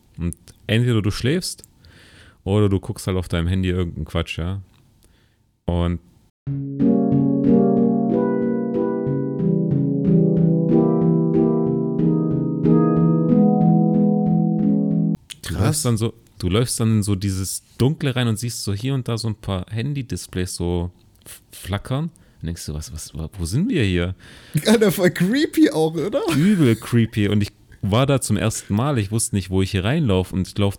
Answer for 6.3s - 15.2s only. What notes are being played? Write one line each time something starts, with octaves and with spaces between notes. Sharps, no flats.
C#3
G3 A#3 C#4
C#3
G3 A#3 C#4
A#3
E4 G4 B4
A#3
E4 G4 B4
C#3
E3 G3
C#3
E3 G3
E3
A#3 E4 G4
E3
A#3 E4 G4
C#3
E3 A#3 D#4 G#4
C#3
E3 A#3 D#4 G#4
E3
G#3 B3
E3
G#3 B3
E3
G#3 C#4
E3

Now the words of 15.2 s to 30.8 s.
du läufst dann so, du läufst dann in so dieses Dunkle rein und siehst so hier und da so ein paar Handy-Displays so flackern. Und denkst du, was, was, wo sind wir hier? Alter, voll creepy auch, oder? übel creepy und ich war da zum ersten Mal, ich wusste nicht, wo ich hier reinlaufe und ich laufe